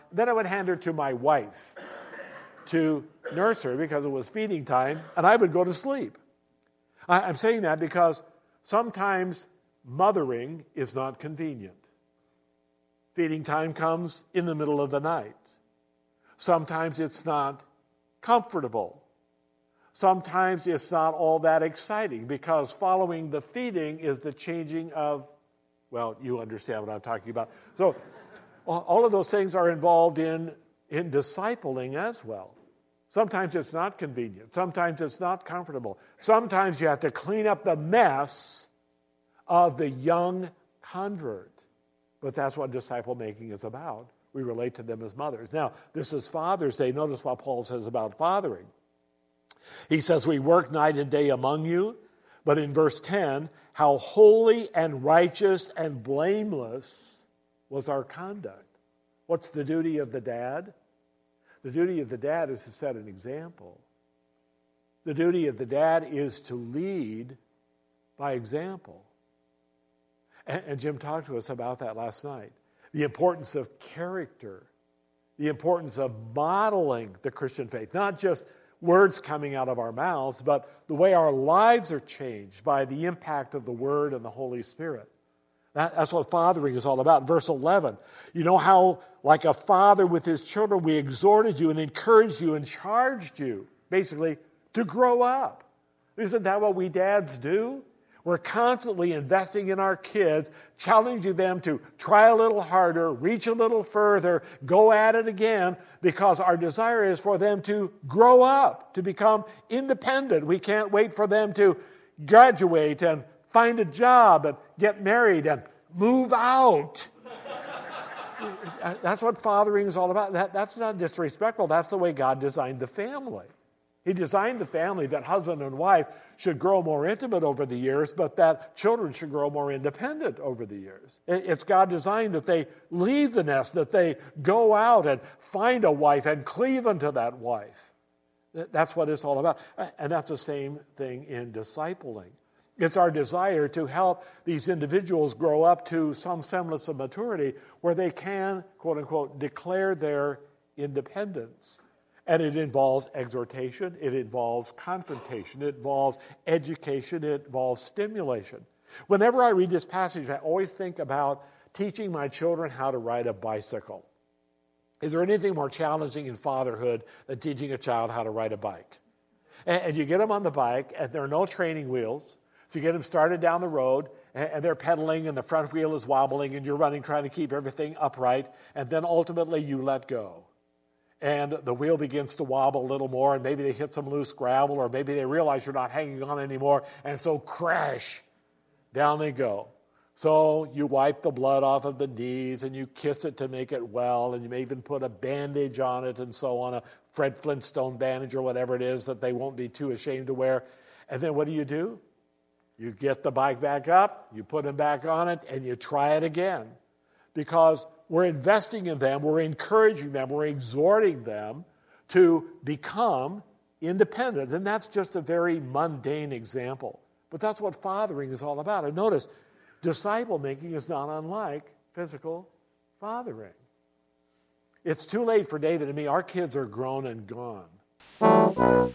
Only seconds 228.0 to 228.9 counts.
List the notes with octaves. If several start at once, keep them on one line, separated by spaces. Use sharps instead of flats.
E3 F#3 G3 A3
B1 B4